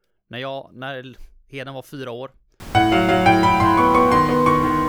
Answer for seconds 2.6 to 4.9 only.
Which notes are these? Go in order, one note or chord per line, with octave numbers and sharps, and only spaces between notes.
A2 F#5
F#3 F5
F#3 F5
A2 G5
A2 B5
A2 C6
B3 C#6
B3 C#6
D#3 C6
B3
D#3 C#6
D#3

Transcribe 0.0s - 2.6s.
När jag, när Heden var fyra år